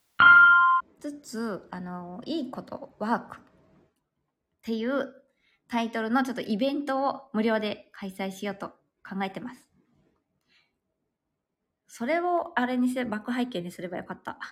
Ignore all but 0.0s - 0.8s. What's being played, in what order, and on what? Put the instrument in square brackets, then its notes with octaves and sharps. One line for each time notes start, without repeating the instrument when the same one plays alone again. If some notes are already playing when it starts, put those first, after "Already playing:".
[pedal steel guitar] C6 F6